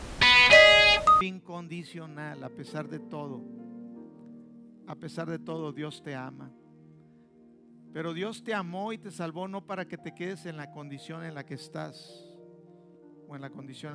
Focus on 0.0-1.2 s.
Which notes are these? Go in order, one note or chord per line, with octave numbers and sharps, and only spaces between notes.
B3
G#4 D5 D#5 B6
D#6